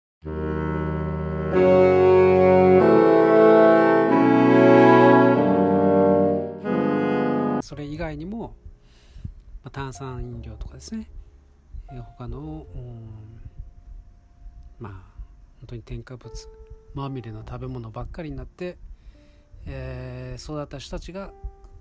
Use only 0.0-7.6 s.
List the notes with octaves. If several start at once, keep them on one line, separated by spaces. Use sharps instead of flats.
D#2 D#3 F#3
F#2 C#3 F#3
C3 E3 A3
B2 F#3 A3 C#4 E4
F#2 D#3 G3 A#3 D4
G2 D3 F3 G#3 B3